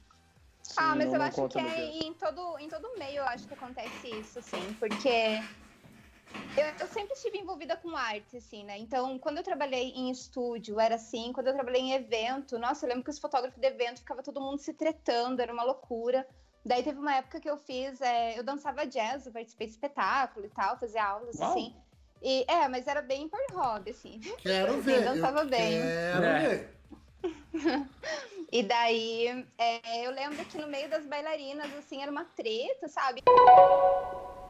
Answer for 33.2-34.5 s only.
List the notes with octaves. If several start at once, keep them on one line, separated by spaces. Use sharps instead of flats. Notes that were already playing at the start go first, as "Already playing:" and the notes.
B4
B4
F#5
C#5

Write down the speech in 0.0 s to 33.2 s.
Sim, ah, mas não- eu não acho que é em todo, em todo meio, eu acho que acontece isso, assim, porque eu, eu sempre estive envolvida com arte, assim, né? Então, quando eu trabalhei em estúdio, era assim, quando eu trabalhei em evento, nossa, eu lembro que os fotógrafos de evento ficava todo mundo se tretando, era uma loucura. Daí teve uma época que eu fiz, é, eu dançava jazz, eu participei de espetáculo e tal, fazia aulas, Uau. assim. E, é, mas era bem por hobby, assim. Quero Sim, ver. dançava eu bem. Quero É. ver. E daí, é, eu lembro que no meio das bailarinas, assim, era uma treta, sabe?